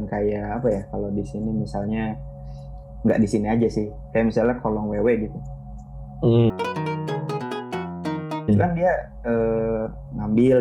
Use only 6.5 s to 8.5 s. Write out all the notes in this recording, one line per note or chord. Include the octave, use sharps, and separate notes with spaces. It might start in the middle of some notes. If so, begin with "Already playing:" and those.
Already playing: F#2
A#4
B4
D#3
A#4
C#2 G#4
G#4
B2
G#4
F2 F#4
D#3 D#4
D#4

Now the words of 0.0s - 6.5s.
kayak apa ya? Kalau di sini misalnya nggak di sini aja sih, kayak misalnya kolong wewe gitu. Hmm.